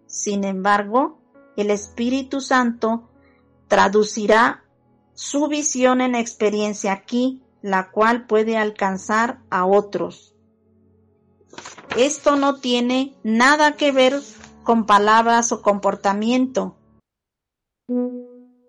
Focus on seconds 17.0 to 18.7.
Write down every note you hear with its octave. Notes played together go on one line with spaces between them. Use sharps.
B3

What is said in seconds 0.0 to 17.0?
Sin embargo, el Espíritu Santo traducirá su visión en experiencia aquí, la cual puede alcanzar a otros. Esto no tiene nada que ver con palabras o comportamiento,